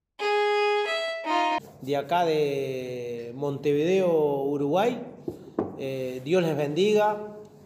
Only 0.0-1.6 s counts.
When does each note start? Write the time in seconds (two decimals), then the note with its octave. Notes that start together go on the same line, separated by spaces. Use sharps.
0.19 G#4
0.87 E5
1.24 D#4 F4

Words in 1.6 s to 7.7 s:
de acá de Montevideo, Uruguay. Eh, Dios les bendiga,